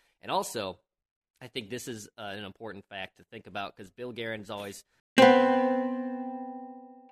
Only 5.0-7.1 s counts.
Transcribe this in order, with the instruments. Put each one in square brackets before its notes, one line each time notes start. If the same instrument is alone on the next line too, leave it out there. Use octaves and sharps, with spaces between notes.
[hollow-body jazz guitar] B3 C4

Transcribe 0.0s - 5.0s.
And also, I think this is uh, an important fact to think about because Bill Guerin's always